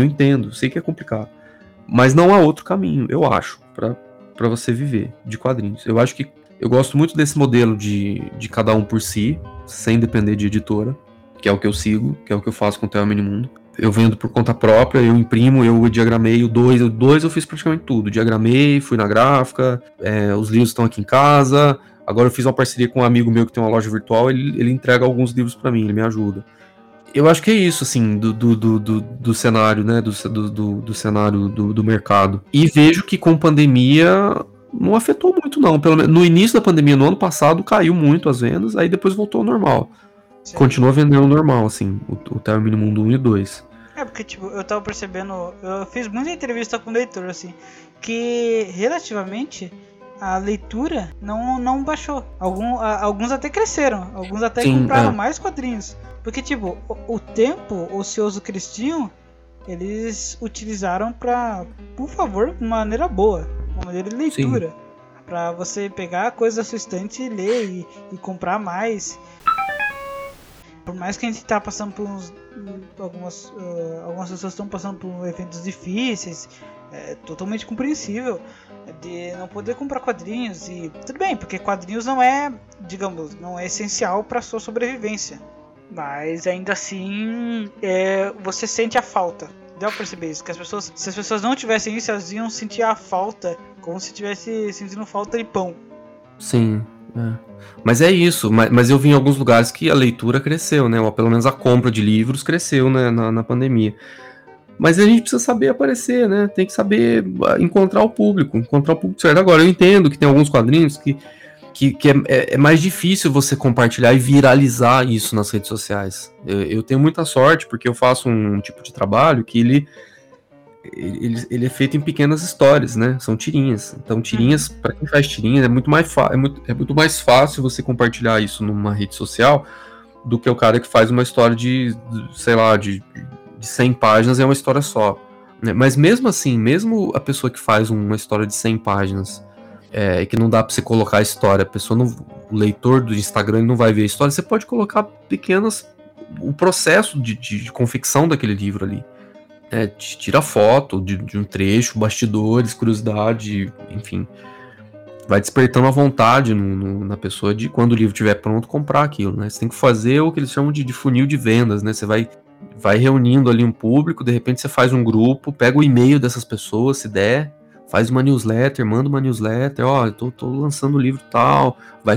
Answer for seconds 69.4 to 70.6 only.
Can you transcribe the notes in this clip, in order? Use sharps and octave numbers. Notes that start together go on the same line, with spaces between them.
E6
G5
D5
G#5
C#5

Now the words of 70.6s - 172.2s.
Por mais que a gente tá passando por uns. Algumas, uh, algumas pessoas estão passando por eventos difíceis, é totalmente compreensível de não poder comprar quadrinhos e tudo bem, porque quadrinhos não é, digamos, não é essencial para sua sobrevivência. Mas ainda assim, é, você sente a falta. Deu pra perceber isso? Que as pessoas, se as pessoas não tivessem isso, elas iam sentir a falta como se tivesse sentindo falta de pão. Sim. É. Mas é isso, mas, mas, eu vi em alguns lugares que a leitura cresceu, né? Ou pelo menos a compra de livros cresceu né, na, na pandemia. Mas a gente precisa saber aparecer, né? Tem que saber ah, encontrar o público, encontrar o público certo. Agora, eu entendo que tem alguns quadrinhos que, que, que é, é, é, mais difícil você compartilhar e viralizar isso nas redes sociais. Eu, eu tenho muita sorte porque eu faço um tipo de trabalho que ele ele, ele é feito em pequenas histórias, né? São tirinhas. Então, tirinhas, para quem faz tirinhas, é muito, mais é, muito, é muito mais fácil você compartilhar isso numa rede social do que o cara que faz uma história de, de sei lá, de, de 100 páginas é uma história só. Né? Mas mesmo assim, mesmo a pessoa que faz uma história de 100 páginas, é, que não dá para você colocar a história, a pessoa não, o leitor do Instagram não vai ver a história, você pode colocar pequenas o processo de, de, de confecção daquele livro ali é, tira foto de, de, um trecho, bastidores, curiosidade, enfim. Vai despertando a vontade no, no, na pessoa de quando o livro estiver pronto comprar aquilo, né? Você tem que fazer o que eles chamam de, de, funil de vendas, né? Você vai, vai reunindo ali um público, de repente você faz um grupo, pega o e-mail dessas pessoas, se der, faz uma newsletter, manda uma newsletter, ó, oh, tô, tô lançando o livro tal, vai